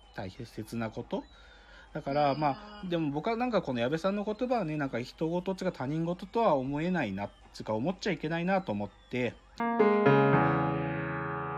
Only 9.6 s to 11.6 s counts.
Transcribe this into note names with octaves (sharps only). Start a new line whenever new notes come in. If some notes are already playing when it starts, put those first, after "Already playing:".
Already playing: A#3
G#3
C#3
E2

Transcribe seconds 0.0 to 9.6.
大切なこと。だから、まあ、でも僕はなんかこの矢部さんの言葉はね、なんか人事っていうか他人事とは思えないな、つうか思っちゃいけないなと思って、